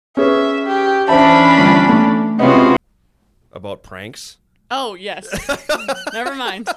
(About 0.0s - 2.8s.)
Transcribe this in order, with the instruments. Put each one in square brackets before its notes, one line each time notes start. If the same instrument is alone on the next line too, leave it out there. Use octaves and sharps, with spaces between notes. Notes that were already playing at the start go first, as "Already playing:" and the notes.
[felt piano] C#4 G#4 B4 [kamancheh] E5
[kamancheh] G4
[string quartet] E3 C#4 D4 [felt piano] C5 E5 A5 [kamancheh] B5
[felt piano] G1
A3
[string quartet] C3 G#3 F#4 [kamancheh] B3 F4 [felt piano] C#4 D#5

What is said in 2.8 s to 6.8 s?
about pranks. Oh, yes. Never mind.